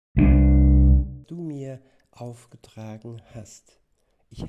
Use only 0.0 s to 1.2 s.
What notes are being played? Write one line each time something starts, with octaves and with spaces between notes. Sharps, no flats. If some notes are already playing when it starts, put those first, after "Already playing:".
C2 G#3 D4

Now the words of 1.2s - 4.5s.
du mir aufgetragen hast. Ich